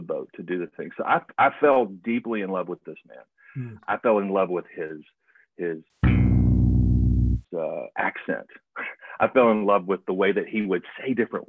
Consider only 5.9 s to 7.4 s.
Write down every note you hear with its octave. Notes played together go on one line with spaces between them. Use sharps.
B1 G2 A#2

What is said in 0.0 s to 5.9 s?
boat, to do the thing. So I I fell deeply in love with this man. Hmm. I fell in love with his his